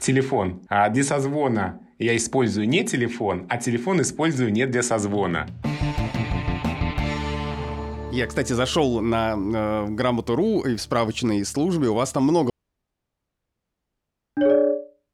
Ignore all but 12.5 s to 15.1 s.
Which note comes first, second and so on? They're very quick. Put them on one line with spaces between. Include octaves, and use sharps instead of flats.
D4 C#5 G#4 D5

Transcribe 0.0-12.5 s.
телефон. А для созвона я использую не телефон, а телефон использую не для созвона. Я, кстати, зашел на э, грамоту.ру и в справочной службе. У вас там много